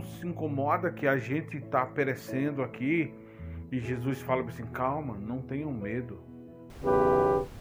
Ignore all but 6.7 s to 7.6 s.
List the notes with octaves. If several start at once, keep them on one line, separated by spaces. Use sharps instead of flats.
B1 E2 C#3 G4 B4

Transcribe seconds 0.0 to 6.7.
se incomoda que a gente está perecendo aqui? E Jesus fala assim: Calma, não tenham medo.